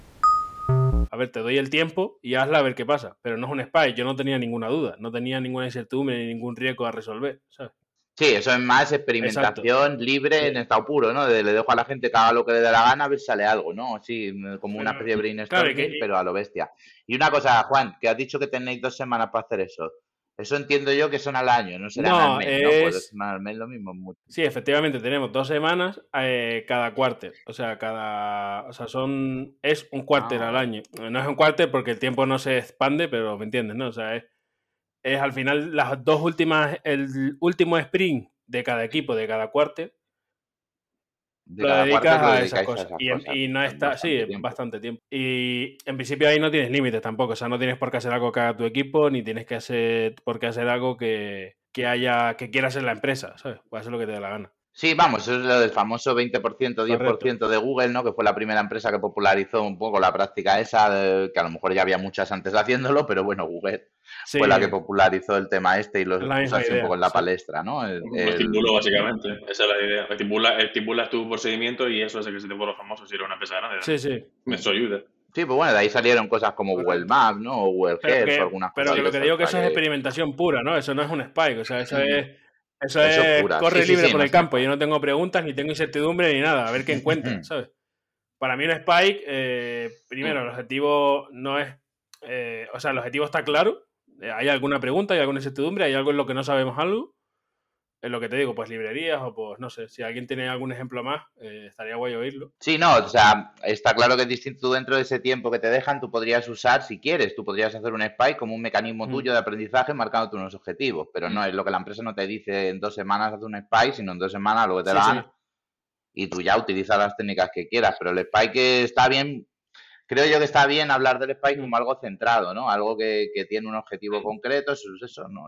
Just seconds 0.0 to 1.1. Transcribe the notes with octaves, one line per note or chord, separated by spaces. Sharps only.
D#6
C3
A#1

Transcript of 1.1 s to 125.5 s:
A ver, te doy el tiempo y hazla a ver qué pasa. Pero no es un spy, yo no tenía ninguna duda, no tenía ninguna incertidumbre ni ningún riesgo a resolver, ¿sabes? Sí, eso es más experimentación libre en estado puro, ¿no? le dejo a la gente que haga lo que le dé la gana a ver si sale algo, ¿no? Sí, como una especie de brainstorming, pero a lo bestia. Y una cosa, Juan, que has dicho que tenéis dos semanas para hacer eso. Eso entiendo yo que son al año, no será al mes, ¿no? Pues al mes lo mismo. Sí, efectivamente, tenemos dos semanas eh, cada cuarter. O sea, cada. O sea, son. Es un cuarter ah. al año. No es un cuarter porque el tiempo no se expande, pero me entiendes, ¿no? O sea, es, es al final las dos últimas. El último sprint de cada equipo, de cada cuarter, lo dedicas a, esas cosas. y, no está, sí, bastante tiempo. Y en principio ahí no tienes límites tampoco. O sea, no tienes por qué hacer algo que haga tu equipo, ni tienes que hacer por qué hacer algo que, que haya, que quieras en la empresa, ¿sabes? Puede hacer lo que te dé la gana. Sí, vamos, eso es lo del famoso 20%, 10% de Google, ¿no? Que fue la primera empresa que popularizó un poco la práctica esa, que a lo mejor ya había muchas antes haciéndolo, pero bueno, Google fue la que popularizó el tema este y lo puso así un poco en la palestra, ¿no? El, estimuló, básicamente, esa es la idea. Estimula, estimula tu procedimiento y eso hace que se te vuelva famoso si era una empresa grande. Sí, sí. Eso ayuda. Sí, pues bueno, de ahí salieron cosas como Google Maps, ¿no? O Google Health, algunas pero cosas. Pero lo que te digo que eso es experimentación pura, ¿no? Eso no es un spike, o sea, eso es eso, es, corre libre por el campo. Yo no tengo preguntas, ni tengo incertidumbre, ni nada. A ver qué encuentran, ¿sabes? Para mí un Spike, eh, primero, el objetivo no es... Eh, o sea, el objetivo está claro. Eh, hay alguna pregunta, hay alguna incertidumbre, hay algo en lo que no sabemos algo es lo que te digo, pues librerías o pues no sé, si alguien tiene algún ejemplo más, eh, estaría guay oírlo. Sí, no, o sea, está claro que es distinto dentro de ese tiempo que te dejan, tú podrías usar, si quieres, tú podrías hacer un spy como un mecanismo mm. tuyo de aprendizaje marcándote unos objetivos, pero no mm. es lo que la empresa no te dice en dos semanas hacer un spy, sino en dos semanas lo que te dan y tú ya utilizas las técnicas que quieras, pero el spy que está bien, creo yo que está bien hablar del spy como algo centrado, ¿no? Algo que, tiene un objetivo concreto, eso es eso, ¿no?